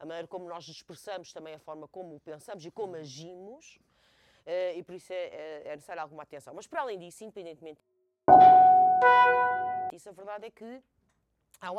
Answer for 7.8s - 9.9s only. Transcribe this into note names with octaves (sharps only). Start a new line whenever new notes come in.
F#5
B4